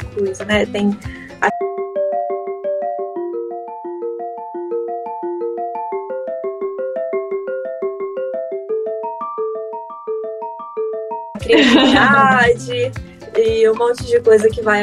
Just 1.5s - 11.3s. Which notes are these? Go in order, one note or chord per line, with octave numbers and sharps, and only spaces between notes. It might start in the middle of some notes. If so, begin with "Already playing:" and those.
Already playing: F5
G4
G4
D5
F5
G4
G4
D5
F5
G4
F4
A#4
F5
A5
F4
A#4
F5
A5
F4
A#4
F5
A5
F4
A#4
F5
A5
G4
C5
E5
G4
G4
C5
E5
G4
G4
C5
E5
G4
G4
C5
E5
G4
A4
E5
A#5
D6
A4
E5
A#5
D6
A4
E5
A#5
D6
A4
E5
A#5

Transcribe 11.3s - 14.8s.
criatividade e um monte de coisa que vai